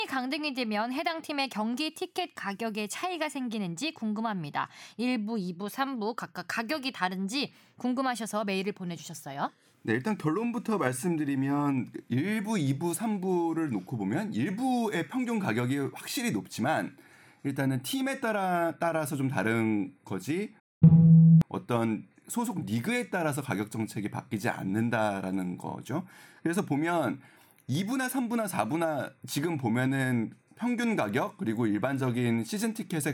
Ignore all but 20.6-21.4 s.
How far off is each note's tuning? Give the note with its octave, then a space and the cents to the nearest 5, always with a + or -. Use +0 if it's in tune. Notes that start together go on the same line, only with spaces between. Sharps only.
E3 -20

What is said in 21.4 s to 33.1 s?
어떤 소속 리그에 따라서 가격 정책이 바뀌지 않는다라는 거죠. 그래서 보면 2부나 3부나 4부나 지금 보면은 평균 가격 그리고 일반적인 시즌 티켓의